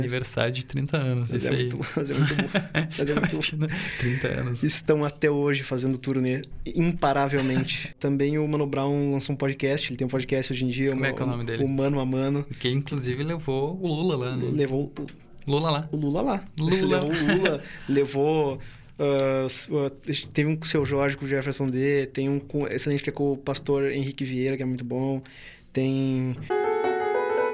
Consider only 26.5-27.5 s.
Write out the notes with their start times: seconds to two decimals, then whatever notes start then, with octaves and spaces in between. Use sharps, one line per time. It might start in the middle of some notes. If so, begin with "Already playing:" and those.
Already playing: F#4 G#4
26.64 A4
26.84 F#4
27.00 G#4
27.14 B4
27.29 A4
27.37 B4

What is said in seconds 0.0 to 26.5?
Aniversário de 30 anos, Mas isso é aí. muito, mas é muito bom. Mas é muito bom. 30 anos. Estão até hoje fazendo turnê imparavelmente. Também o Mano Brown lançou um podcast. Ele tem um podcast hoje em dia. Como é que é o nome dele? O Mano a Mano. Que inclusive levou o Lula lá, né? Levou Lula lá. o Lula lá. Lula. Levou o Lula. levou. Ah, teve um com o seu Jorge, com o Jefferson D. Tem um com, excelente que é com o pastor Henrique Vieira, que é muito bom. Tem